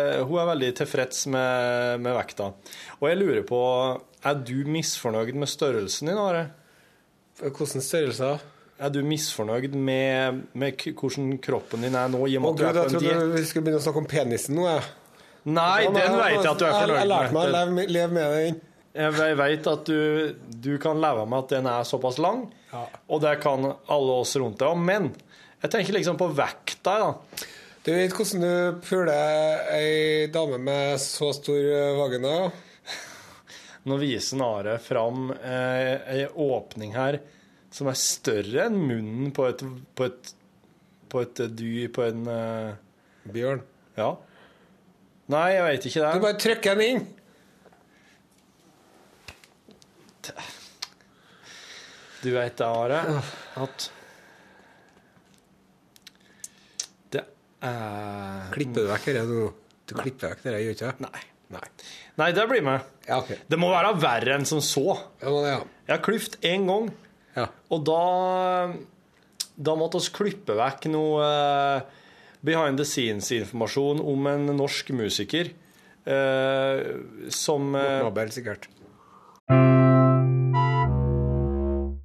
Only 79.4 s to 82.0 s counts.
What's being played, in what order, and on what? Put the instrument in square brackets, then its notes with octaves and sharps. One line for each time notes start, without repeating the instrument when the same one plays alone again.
[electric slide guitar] C3 F4 G4 [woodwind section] C4 E5
[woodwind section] A4 F5 B5
C#2